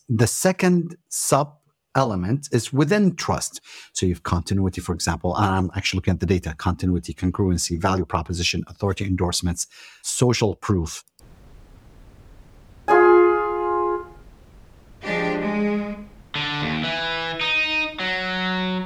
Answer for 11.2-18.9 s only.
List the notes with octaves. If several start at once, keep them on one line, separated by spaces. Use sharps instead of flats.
F4 G#4 G#5
F3 G#3 D4 G4
G#3
D3
D#2
E3
D#4
F#3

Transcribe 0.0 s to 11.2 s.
The second sub element is within trust. So you have continuity, for example. I'm actually looking at the data, continuity, congruency, value proposition, authority endorsements, social proof.